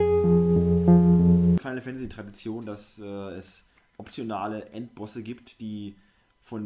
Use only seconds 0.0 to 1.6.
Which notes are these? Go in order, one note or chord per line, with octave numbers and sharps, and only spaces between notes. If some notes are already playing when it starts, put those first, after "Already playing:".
Already playing: F2 G#4
F3
F2
F3
F2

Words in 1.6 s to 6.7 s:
Final Fantasy Tradition, dass äh, es optionale Endbosse gibt, die von